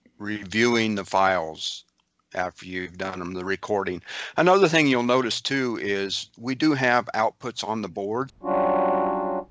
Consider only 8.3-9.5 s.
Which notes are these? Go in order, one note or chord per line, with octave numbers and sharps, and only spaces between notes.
F#3 G3 C#4 D4 F4 F#4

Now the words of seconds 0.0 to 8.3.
reviewing the files after you've done them, the recording. Another thing you'll notice too is we do have outputs on the board.